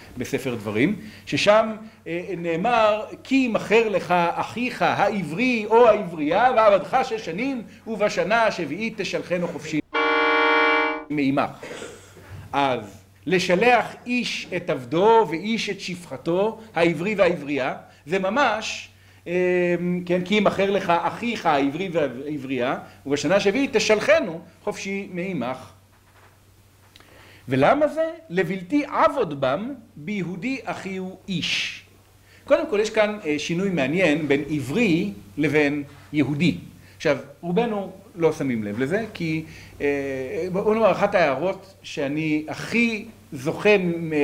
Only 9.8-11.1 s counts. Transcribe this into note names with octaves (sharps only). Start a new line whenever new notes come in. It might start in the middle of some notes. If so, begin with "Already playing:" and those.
D4 D#4 F#4 A#4 G#5 C6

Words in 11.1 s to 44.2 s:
מעמך. אז לשלח איש את עבדו ואיש את שפחתו, העברי והעברייה, זה ממש, כן, כי ימכר לך אחיך העברי והעברייה ובשנה השביעית תשלחנו חופשי מעמך. ולמה זה? לבלתי עבוד בם ביהודי אחי הוא איש. קודם כל יש כאן שינוי מעניין בין עברי לבין יהודי. עכשיו, רובנו לא שמים לב לזה, כי בואו נאמר, אחת ההערות שאני הכי זוכה